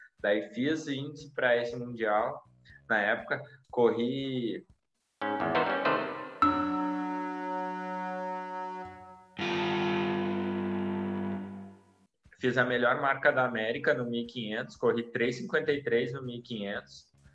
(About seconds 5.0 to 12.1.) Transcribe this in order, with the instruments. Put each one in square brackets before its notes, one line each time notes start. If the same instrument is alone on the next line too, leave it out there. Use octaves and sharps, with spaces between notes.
[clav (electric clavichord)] G#2 C#4
G#1 E2
E3 B3 D#4 F#4 A#4 C5
G3 C#4
C3 D#3 A3 B4 C5
[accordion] F#3 [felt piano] D4 [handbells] E6
[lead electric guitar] G2 F4